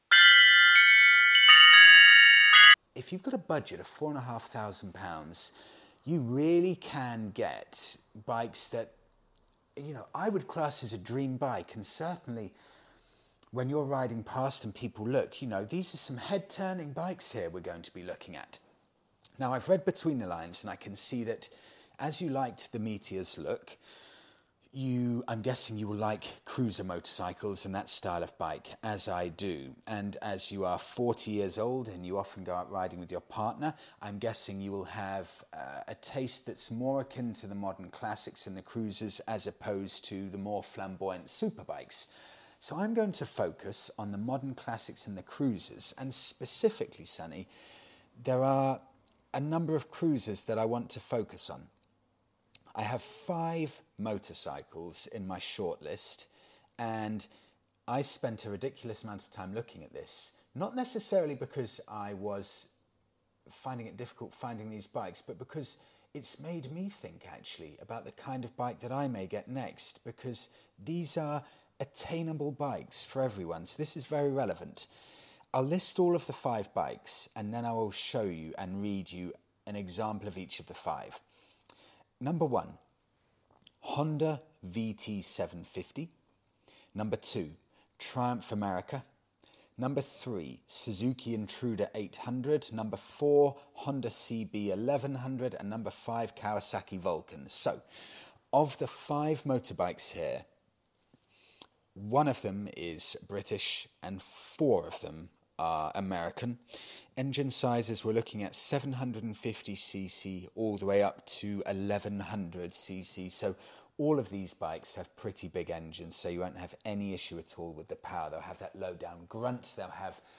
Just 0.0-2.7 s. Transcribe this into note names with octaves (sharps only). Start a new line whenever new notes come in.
F6 G6 A6 B6 C7 F#7
C#7
F#7
D#6 A6 A#6 C#7 F7 F#7
D#6 G#6 A6 F7
D#6 F#6 G#6 B6 C7 F#7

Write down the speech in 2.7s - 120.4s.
if you've got a budget of four and a half thousand pounds, you really can get bikes that, you know, I would class as a dream bike. And certainly when you're riding past and people look, you know, these are some head turning bikes here we're going to be looking at. Now, I've read between the lines and I can see that as you liked the Meteor's look, you, I'm guessing you will like cruiser motorcycles and that style of bike, as I do. And as you are 40 years old and you often go out riding with your partner, I'm guessing you will have uh, a taste that's more akin to the modern classics and the cruisers as opposed to the more flamboyant superbikes. So I'm going to focus on the modern classics and the cruisers, and specifically, Sunny, there are a number of cruisers that I want to focus on. I have five motorcycles in my shortlist, and I spent a ridiculous amount of time looking at this. Not necessarily because I was finding it difficult finding these bikes, but because it's made me think actually about the kind of bike that I may get next, because these are attainable bikes for everyone. So this is very relevant. I'll list all of the five bikes and then I will show you and read you an example of each of the five. Number one, Honda VT750. Number two, Triumph America. Number three, Suzuki Intruder 800. Number four, Honda CB 1100. And number five, Kawasaki Vulcan. So, of the five motorbikes here, one of them is British and four of them are American. Engine sizes we're looking at 750cc all the way up to 1100cc. So all of these bikes have pretty big engines, so you won't have any issue at all with the power. They'll have that low down grunt, they'll have